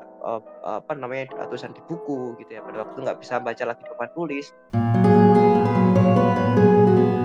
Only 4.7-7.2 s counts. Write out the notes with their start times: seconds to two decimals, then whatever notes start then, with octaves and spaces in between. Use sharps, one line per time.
4.73 A#2
4.94 F#3
5.04 G#4
5.14 A#2
5.34 B3 G#4
5.55 A#2
5.65 B4
5.75 F#3
5.95 A#2 C#5
6.16 B3 B4
6.36 A#2 B4
6.56 F#3 G#4
6.77 A#2
6.87 F#4
6.97 B3